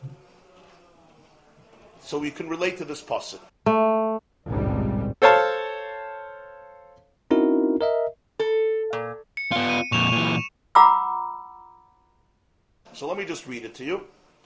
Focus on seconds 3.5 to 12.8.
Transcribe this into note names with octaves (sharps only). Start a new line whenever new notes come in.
A3
G#1 C#2 G2 A#2 C#3 G3
A4 C5 C#5 F5 A5
C4 C#4 D#4 E4 F#4 A#4
A#4 D#5 E5
A4
A#2
C#7
B3 F4
D#7
F2 A#2 C#6 E7 F7
A#2 E3
F4 F#5 A#5 B5 D6 E6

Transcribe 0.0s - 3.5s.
So we can relate to this pasuk.